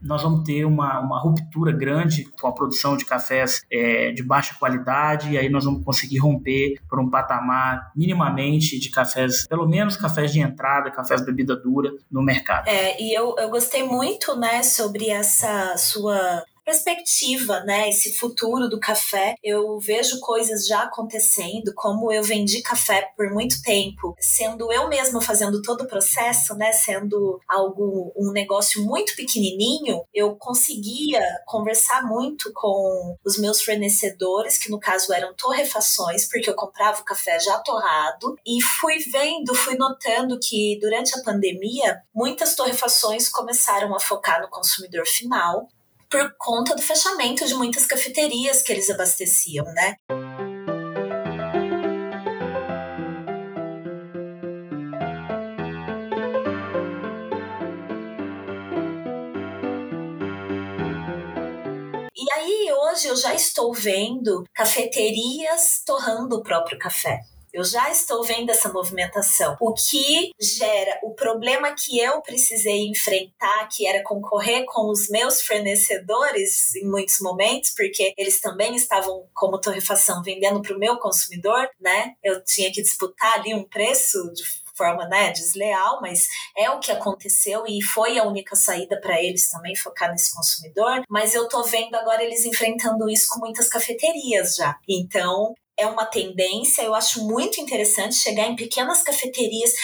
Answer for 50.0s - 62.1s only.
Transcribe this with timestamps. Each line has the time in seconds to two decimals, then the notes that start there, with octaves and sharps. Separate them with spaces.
50.09 C3 C5
50.39 G3
50.67 E3 D5
50.96 G3 B4
51.11 E5
51.25 E2
51.39 E5
51.54 G3 F4
51.71 F4
51.83 G3 E4
52.12 G3 G4
52.26 A4
52.40 F2 B4
52.55 C5
52.69 F2 E5
52.98 E3
53.27 G3 F5
53.56 E3 E5
53.85 F3
54.14 F3
54.43 F3
54.71 D3
54.93 E5
55.01 E2 F5
55.29 A3 E5
55.58 E2
55.88 A3
56.12 A4
56.17 A3
56.23 B4
56.34 C5
56.45 G2 D5
56.74 F3 C5
57.03 A3
57.32 G2 A4
57.60 F3 E4
57.89 A3 E4
58.18 G2 D4
58.47 G2 D4
58.71 F4
58.76 E3 E4
59.06 B3
59.34 G2
59.63 B3 D4
59.91 E3
60.20 G2
60.49 G2
60.78 E2
61.08 F3
61.36 B3 E4
61.65 D3 G4
61.94 B3 A4